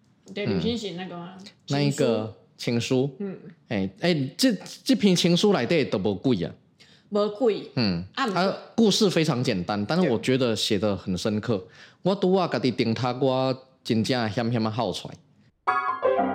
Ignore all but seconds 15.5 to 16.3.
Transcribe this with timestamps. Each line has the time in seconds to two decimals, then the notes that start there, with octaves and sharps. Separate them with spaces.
15.67 F#5 B5 C#6 D#6 F6 G#6
15.88 C6
16.02 G4 C5 C#5
16.16 C2 G2 F5 G5